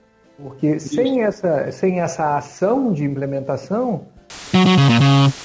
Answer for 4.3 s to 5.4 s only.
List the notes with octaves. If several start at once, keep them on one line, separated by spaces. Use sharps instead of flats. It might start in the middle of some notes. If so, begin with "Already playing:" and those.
F#3
F#3
C#3
A#2
C#3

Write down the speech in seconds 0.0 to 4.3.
Porque sem essa, sem essa ação de implementação,